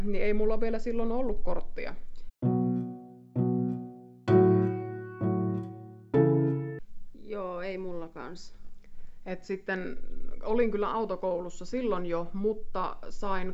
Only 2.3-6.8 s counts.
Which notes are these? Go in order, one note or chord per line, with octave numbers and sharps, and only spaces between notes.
B2 F#3
B2 F#3
A2 F#3 F#4
A2 F#3
C#3 E3 A4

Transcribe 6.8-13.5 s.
Joo, ei mulla kanssa. Et sitten olin kyllä autokoulussa silloin jo, mutta sain